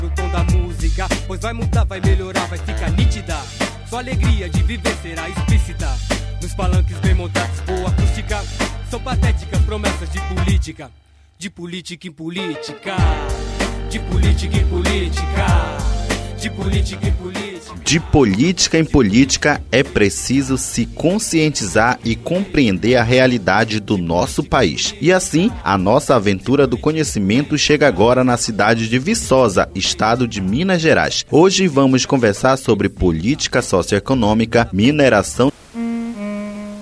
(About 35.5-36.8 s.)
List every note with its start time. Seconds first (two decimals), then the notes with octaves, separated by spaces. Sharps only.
35.74 A#3
36.19 G#3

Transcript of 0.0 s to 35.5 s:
o tom da música. Pois vai mudar, vai melhorar, vai ficar nítida. Sua alegria de viver será explícita. Nos palanques bem montados, boa acústica. São patéticas promessas de política. De política em política. De política em política. De política em política. De política em política é preciso se conscientizar e compreender a realidade do nosso país. E assim, a nossa aventura do conhecimento chega agora na cidade de Viçosa, estado de Minas Gerais. Hoje vamos conversar sobre política socioeconômica, mineração